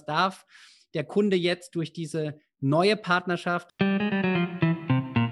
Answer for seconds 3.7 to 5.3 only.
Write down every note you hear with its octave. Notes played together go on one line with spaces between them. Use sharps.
G3
G#3
G3
F#3
F3
E3
C3
A#2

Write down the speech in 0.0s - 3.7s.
darf der Kunde jetzt durch diese neue Partnerschaft,